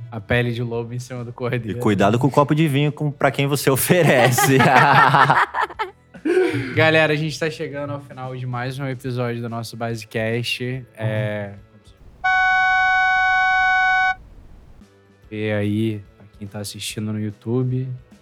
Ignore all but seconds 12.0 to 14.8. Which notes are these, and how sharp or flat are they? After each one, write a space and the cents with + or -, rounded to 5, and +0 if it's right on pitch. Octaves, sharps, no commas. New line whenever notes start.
F#5 +20 C#6 +0